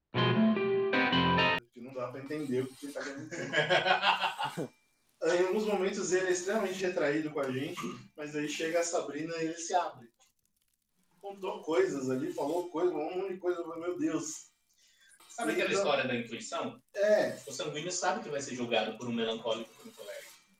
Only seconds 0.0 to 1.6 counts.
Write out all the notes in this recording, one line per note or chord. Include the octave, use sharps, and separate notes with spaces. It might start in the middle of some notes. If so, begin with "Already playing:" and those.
B1 B2 F3 G#3 C6
A3
G4
B3 C4 D#4 G4 B4 C5
F2 C3 C5 B5
A4 D#5 A#5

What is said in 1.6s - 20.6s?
Porque não dá pra entender o que ele tá querendo dizer. em alguns momentos ele é extremamente retraído com a gente, mas aí chega a Sabrina e ele se abre. Contou coisas ali, falou coisas, um monte de coisa, meu Deus. Sabe aquela história da intuição? É, O sanguíneo sabe que vai ser julgado por um melancólico por um colega.